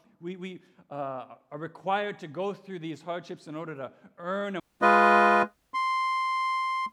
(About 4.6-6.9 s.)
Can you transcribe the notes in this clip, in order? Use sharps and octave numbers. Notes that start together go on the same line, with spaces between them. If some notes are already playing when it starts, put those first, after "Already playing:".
G#3 F4 B4 D#5
C6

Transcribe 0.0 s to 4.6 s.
we, we uh, are required to go through these hardships in order to earn a